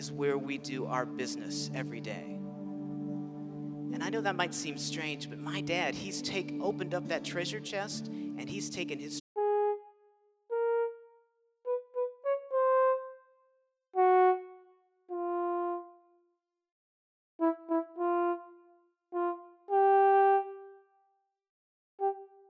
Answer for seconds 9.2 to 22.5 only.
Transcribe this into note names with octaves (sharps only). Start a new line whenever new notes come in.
G#4
A#4
B4
B4
C#5
C5
F#4
F4
E4
E4
F4
F4
G4
G4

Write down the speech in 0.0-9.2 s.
is where we do our business every day. And I know that might seem strange, but my dad, he's take opened up that treasure chest and He's taken His